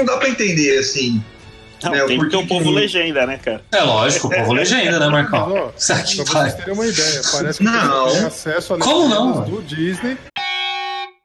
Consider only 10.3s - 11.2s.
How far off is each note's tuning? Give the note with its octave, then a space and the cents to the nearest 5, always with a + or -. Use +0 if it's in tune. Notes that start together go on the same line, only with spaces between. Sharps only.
F#4 +0 G5 +30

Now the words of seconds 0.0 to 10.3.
dá pra entender, assim. Não, É, tem porque o povo que- legenda, né, cara? É lógico, o povo legenda, né, Mas, Marcão? ó, Isso aqui Pra vai. vocês terem uma ideia, parece que Não. tem acesso a Como não? do Disney